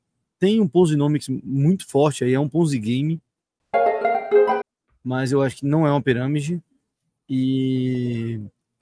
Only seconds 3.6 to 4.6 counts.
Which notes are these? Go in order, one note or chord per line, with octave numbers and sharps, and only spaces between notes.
A#4 C#5 F5 G#5
A4 D#5
A#4 F5
G5
G#4 C5
B4 G5 B5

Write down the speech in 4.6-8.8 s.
mas eu acho que não é uma pirâmide e